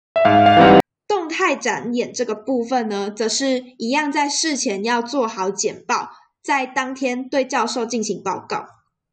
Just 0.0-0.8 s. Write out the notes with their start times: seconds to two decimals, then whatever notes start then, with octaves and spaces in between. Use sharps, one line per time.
0.16 E5
0.25 G#2 F5
0.46 F5
0.57 E3 G3 C4 D#4 F#5